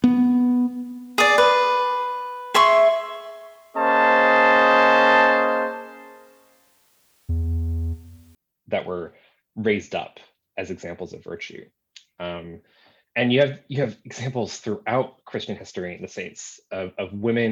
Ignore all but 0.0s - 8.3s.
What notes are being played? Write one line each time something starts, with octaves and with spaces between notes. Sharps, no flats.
B3
G#4 D5
B4
G#4 E5 C6 C#6
A#3 C#4 G#4 C5 D#5 A5
E2